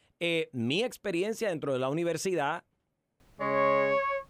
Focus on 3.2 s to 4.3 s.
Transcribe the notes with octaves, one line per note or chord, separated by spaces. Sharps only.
C#3 G#3 C#5